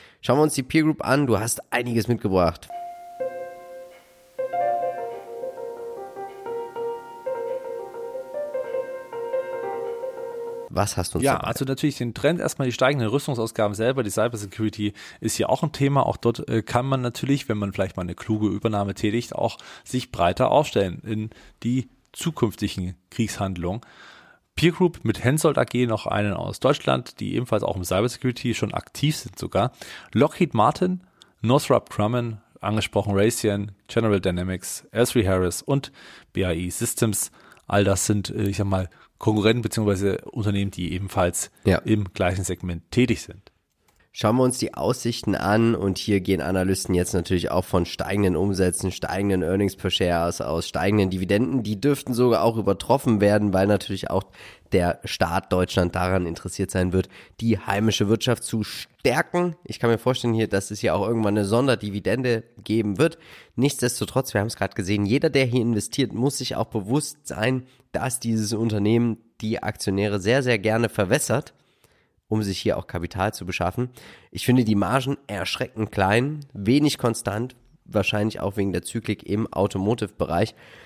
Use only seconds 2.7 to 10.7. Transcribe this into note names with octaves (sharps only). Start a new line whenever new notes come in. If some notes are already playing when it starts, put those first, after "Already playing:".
Already playing: F5
C5
C5
F5
D5
F5
C5
A#4
G4
A#4
C5
A#4
A#4
G4
G4
A#4
A#4
C5
A#4
C5
A#4
G4
A#4
C5
D5
C5
A#4
C5
A#4
C5
A#4
G4
A#4
A#4
C5
A#4
A#4
A#4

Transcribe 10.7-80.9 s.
Was hast du uns Ja, dabei? also natürlich den Trend, erstmal die steigenden Rüstungsausgaben selber. Die Cybersecurity ist hier auch ein Thema. Auch dort äh, kann man natürlich, wenn man vielleicht mal eine kluge Übernahme tätigt, auch sich breiter aufstellen in die zukünftigen Kriegshandlungen. Peer Group mit Hensoldt AG noch einen aus Deutschland, die ebenfalls auch im Cybersecurity schon aktiv sind sogar. Lockheed Martin, Northrop Grumman, angesprochen Raytheon, General Dynamics, L3 Harris und BAE Systems. All das sind, äh, ich sag mal, Konkurrenten beziehungsweise Unternehmen, die ebenfalls ja. im gleichen Segment tätig sind. Schauen wir uns die Aussichten an und hier gehen Analysten jetzt natürlich auch von steigenden Umsätzen, steigenden Earnings per Share aus, aus steigenden Dividenden. Die dürften sogar auch übertroffen werden, weil natürlich auch der Staat Deutschland daran interessiert sein wird, die heimische Wirtschaft zu stärken. Ich kann mir vorstellen hier, dass es hier auch irgendwann eine Sonderdividende geben wird. Nichtsdestotrotz, wir haben es gerade gesehen, jeder, der hier investiert, muss sich auch bewusst sein, dass dieses Unternehmen die Aktionäre sehr, sehr gerne verwässert um sich hier auch Kapital zu beschaffen. Ich finde die Margen erschreckend klein, wenig konstant, wahrscheinlich auch wegen der Zyklik im Automotive-Bereich.